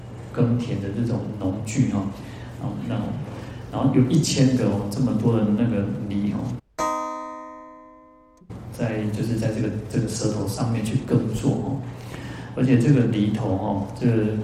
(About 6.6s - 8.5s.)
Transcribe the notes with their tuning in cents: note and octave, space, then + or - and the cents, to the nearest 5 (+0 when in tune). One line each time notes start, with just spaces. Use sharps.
C4 -35 D#4 +5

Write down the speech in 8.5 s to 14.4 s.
在就是在这个这个舌头上面去耕作哦，而且这个犁头哦，这个